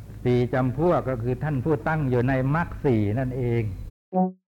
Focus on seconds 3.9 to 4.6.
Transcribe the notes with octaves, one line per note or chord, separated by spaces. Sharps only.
F#3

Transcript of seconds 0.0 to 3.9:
สี่จำพวกก็คือท่านผู้ตั้งอยู่ในมรรคสี่นั่นเอง